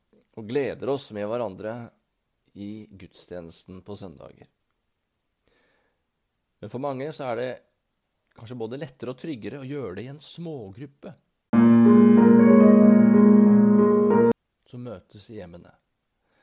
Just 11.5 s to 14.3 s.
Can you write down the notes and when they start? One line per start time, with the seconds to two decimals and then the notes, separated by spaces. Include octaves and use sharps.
11.53 A#2
11.85 G#3
12.17 A#2 A#4
12.39 C#5
12.50 G#3
12.60 D#5
12.82 A#2
13.13 G#3
13.46 A#2
13.78 G#3
14.10 A#2 A#4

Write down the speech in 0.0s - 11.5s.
og gleder oss med hverandre i gudstjenesten på søndager. Men for mange så er det kanskje både lettere og tryggere å gjøre det i en smågruppe